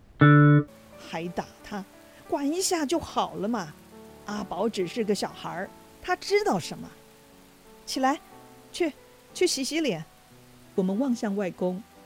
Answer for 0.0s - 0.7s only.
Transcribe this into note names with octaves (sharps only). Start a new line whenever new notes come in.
D3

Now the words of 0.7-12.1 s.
还打他！管一下就好了嘛。阿宝只是个小孩儿，他知道什么？起来，去去洗洗脸。我们望向外公，